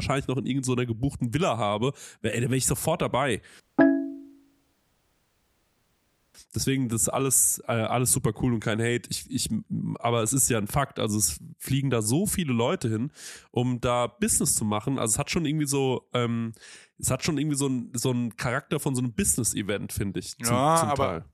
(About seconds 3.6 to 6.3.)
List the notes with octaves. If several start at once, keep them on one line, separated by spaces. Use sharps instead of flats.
C#4 E4 E5 G#6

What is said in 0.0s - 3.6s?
wahrscheinlich noch in irgendeiner gebuchten Villa habe, wär, ey, da wäre ich sofort dabei.